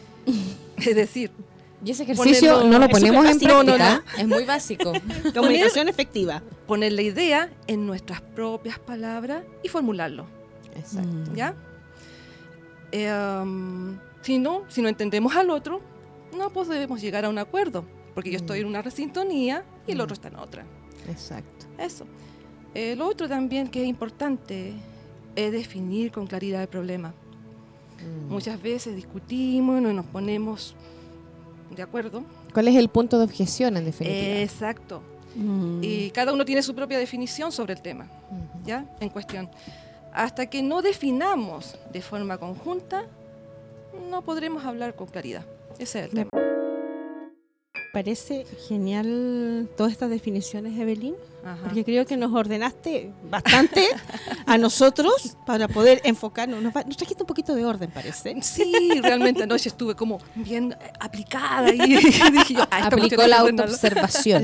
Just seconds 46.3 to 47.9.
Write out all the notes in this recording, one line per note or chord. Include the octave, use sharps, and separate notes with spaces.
C#4 D#4 E4 A#4 C#5
G#6 D7 D#7